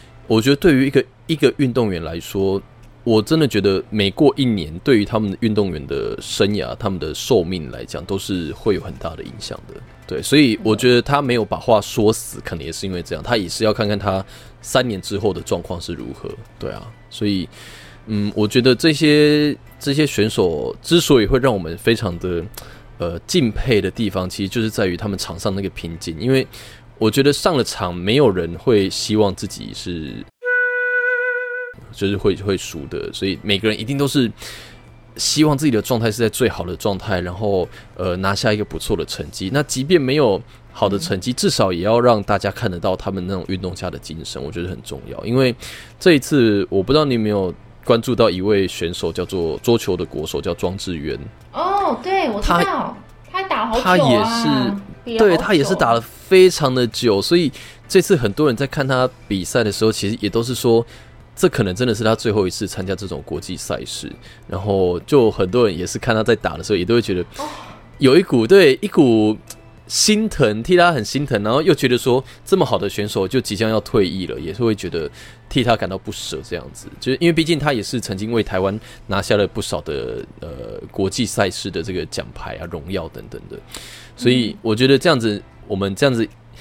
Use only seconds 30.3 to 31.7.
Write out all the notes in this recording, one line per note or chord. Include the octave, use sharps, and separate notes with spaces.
B4